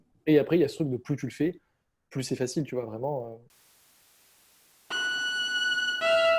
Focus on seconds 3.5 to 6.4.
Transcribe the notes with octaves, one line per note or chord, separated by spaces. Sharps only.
F#6
E5 F6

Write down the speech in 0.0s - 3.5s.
Et après, il y a ce truc de plus tu le fais, plus c'est facile, tu vois, vraiment.